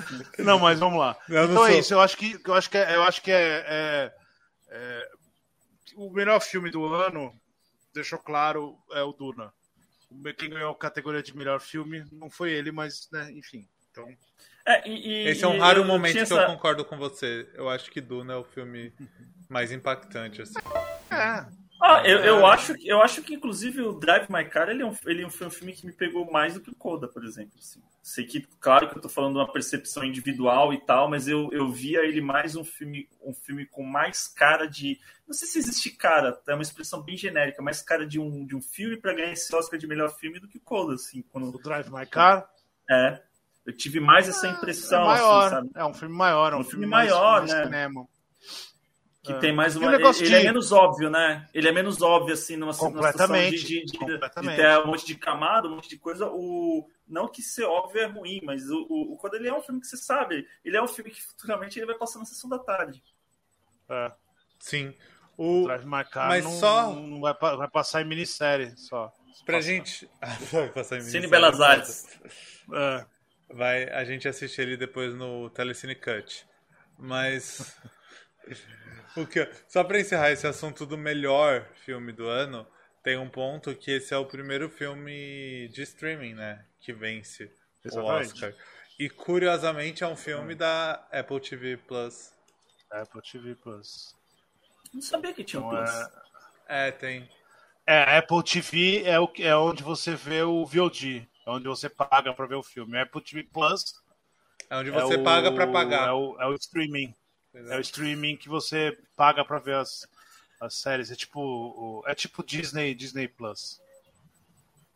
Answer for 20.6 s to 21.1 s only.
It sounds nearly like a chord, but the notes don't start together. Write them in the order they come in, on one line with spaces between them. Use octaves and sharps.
C6 D5 E5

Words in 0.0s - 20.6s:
Não, mas vamos lá. Eu então é isso. Eu acho que eu acho que é, eu acho que é, é, é, o melhor filme do ano. Deixou claro é o Duna. Quem ganhou a categoria de melhor filme não foi ele, mas né, enfim. Então. É, e, Esse é um raro momento que essa... eu concordo com você. Eu acho que Duna é o filme mais impactante assim.